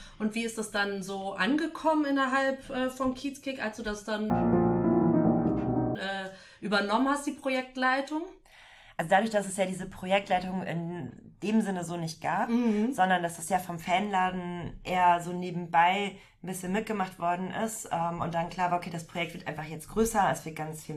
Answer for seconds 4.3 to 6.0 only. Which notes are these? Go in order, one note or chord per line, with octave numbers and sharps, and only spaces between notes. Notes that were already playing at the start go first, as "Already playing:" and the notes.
Already playing: B1 A#2 F3 F4
A#2
F3 F4
A#2
A#2 E4
F4
A#2 E3 E4
D#4
A#1
C2 D#4
B2
D#4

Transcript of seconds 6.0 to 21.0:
äh, übernommen hast, die Projektleitung? Also dadurch, dass es ja diese Projektleitung in dem Sinne so nicht gab, mhm. sondern dass es ja vom Fanladen eher so nebenbei ein bisschen mitgemacht worden ist ähm, und dann klar war, okay, das Projekt wird einfach jetzt größer, es wird ganz viel